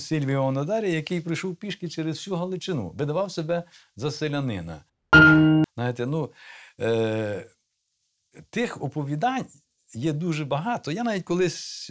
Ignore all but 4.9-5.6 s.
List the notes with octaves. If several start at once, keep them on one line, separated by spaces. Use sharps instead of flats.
D#3 F6